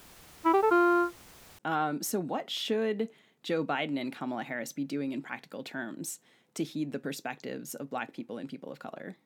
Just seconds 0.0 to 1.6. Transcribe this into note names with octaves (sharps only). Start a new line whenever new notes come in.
E4
G4
A4
F4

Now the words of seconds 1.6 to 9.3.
Um, so what should Joe Biden and Kamala Harris be doing in practical terms to heed the perspectives of Black people and people of color?